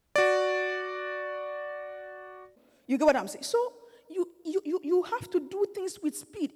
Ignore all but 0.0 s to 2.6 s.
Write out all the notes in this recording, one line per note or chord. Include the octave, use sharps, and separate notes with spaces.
F#4 D5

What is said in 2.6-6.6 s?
You get what I'm saying? So you, you, you, have to do things with speed.